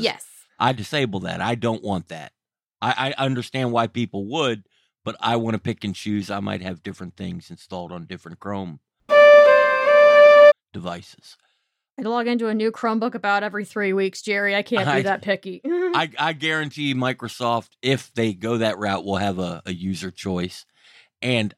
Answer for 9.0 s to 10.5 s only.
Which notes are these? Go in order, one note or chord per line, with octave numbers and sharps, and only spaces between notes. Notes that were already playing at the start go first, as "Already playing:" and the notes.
D5
C5
D5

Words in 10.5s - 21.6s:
devices. I log into a new Chromebook about every three weeks, Jerry. I can't be I- that picky. I, I guarantee Microsoft, if they go that route, will have a, a user choice. And